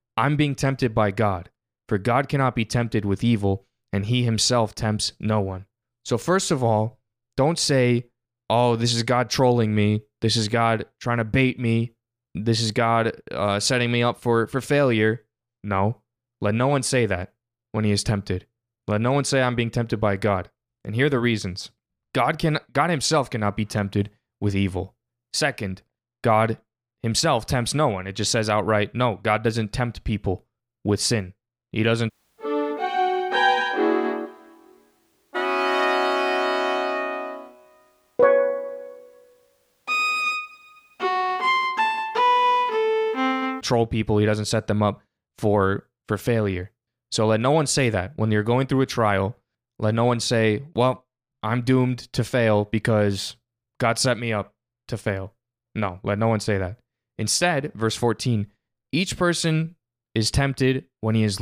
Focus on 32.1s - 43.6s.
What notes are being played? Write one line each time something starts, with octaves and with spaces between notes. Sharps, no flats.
D4 A4
F#4 F#5 G5
B4 G5 G#5 A#5
A#3 D4 E4 F#4 G#4
B3 C#4 E4 F#4 D#5
B4 C#5
D#6
F#4
C6
A5
B4
A4
C4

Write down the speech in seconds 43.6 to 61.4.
troll people, he doesn't set them up for for failure. So let no one say that when you're going through a trial, let no one say, "Well, I'm doomed to fail because God set me up to fail." No, let no one say that. Instead, verse 14, each person is tempted when he is